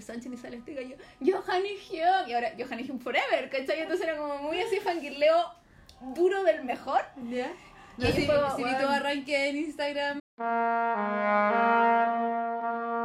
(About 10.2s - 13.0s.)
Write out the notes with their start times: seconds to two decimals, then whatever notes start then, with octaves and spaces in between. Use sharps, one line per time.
10.40 A#3
10.95 G#3
11.51 A#3
12.06 A#3
12.61 A#3